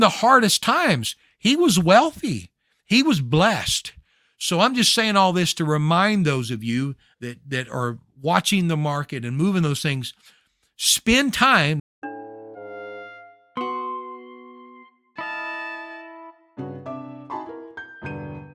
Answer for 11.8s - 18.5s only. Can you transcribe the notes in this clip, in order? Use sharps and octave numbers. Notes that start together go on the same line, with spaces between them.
A2 D4
G#2 F5
B3 F#4 C6
E4 D#5 F5 A5
G2 C#3 C#4 F#4
C3 D4 E5 D6
D#4 F#4 G#5 A5 B5 C6
E4 A#4
G6
E1 G2 D3 G6 D#7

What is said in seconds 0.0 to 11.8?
the hardest times, he was wealthy, he was blessed. So I'm just saying all this to remind those of you that that are watching the market and moving those things. Spend time.